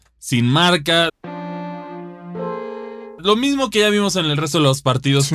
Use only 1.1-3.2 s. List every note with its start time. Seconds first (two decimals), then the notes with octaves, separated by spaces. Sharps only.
1.24 F3 C#4 D4
2.35 A#3 G#4 A4 C5